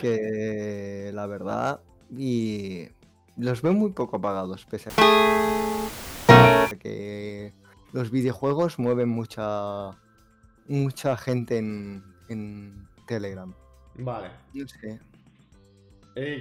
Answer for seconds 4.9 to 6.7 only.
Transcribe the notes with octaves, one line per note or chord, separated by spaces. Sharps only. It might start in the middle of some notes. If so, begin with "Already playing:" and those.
A3 G#4
B1 A3 C#4 A#4
D7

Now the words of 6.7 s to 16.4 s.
a que los videojuegos mueven mucha mucha gente en, en Telegram. Vale. No sé. Ey,